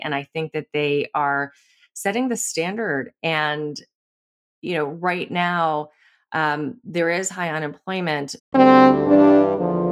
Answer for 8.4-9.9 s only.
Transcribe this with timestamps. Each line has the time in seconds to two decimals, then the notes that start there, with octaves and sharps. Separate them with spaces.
8.54 D2 D3 G3 C4
9.06 G2 E3 G3 D4
9.57 E2 D3 F3